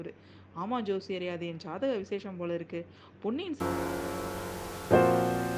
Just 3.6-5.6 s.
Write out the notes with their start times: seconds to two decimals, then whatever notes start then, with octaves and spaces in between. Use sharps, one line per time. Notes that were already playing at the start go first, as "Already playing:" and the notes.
Already playing: F#1 F#2 F3
4.91 A#2 F3 C4 F#4 C5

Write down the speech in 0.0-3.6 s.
அவர் ஆமாம் ஜோசியரே அது என் ஜாதக விசேஷம் போல இருக்கு. பொன்னியின்